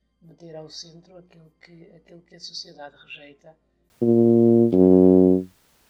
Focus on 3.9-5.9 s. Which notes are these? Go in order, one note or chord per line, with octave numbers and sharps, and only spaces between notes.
A#2
F#2